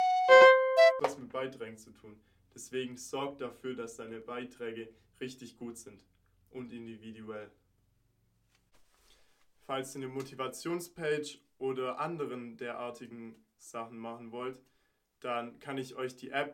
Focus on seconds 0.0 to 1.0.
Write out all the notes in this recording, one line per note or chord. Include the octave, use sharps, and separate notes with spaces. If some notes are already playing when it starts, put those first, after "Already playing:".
Already playing: F#5
C5
E5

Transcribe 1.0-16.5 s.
was mit Beiträgen zu tun. Deswegen sorg dafür, dass deine Beiträge richtig gut sind und individuell. Falls ihr eine Motivationspage oder anderen derartigen Sachen machen wollt, dann kann ich euch die App